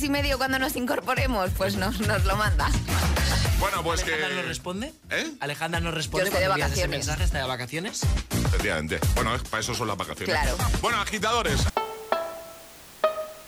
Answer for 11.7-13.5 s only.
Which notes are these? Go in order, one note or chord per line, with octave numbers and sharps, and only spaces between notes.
A4
E4
D#5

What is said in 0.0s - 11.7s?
y medio cuando nos incorporemos? Pues nos, nos lo manda. Bueno, pues que... ¿Alejandra nos responde? ¿Eh? Alejandra nos responde Yo estoy de envías ese vacaciones. mensaje, está de vacaciones. Efectivamente. Bueno, para eso son las vacaciones. Claro. Bueno, agitadores,